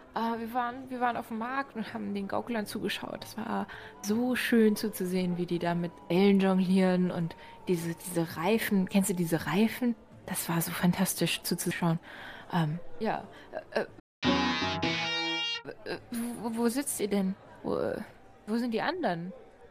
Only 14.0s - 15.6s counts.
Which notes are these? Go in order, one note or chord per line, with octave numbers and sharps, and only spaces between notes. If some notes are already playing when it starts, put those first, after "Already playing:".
E2 D#3 F#3 C#4
F#2
A#2 E3 B3
A#4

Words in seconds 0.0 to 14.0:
Uh, wir, waren, wir waren auf dem Markt und haben den Gauklern zugeschaut. Das war so schön zuzusehen, wie die da mit Ellen jonglieren und diese, diese Reifen. Kennst du diese Reifen? Das war so fantastisch zuzuschauen. Um, ja, äh,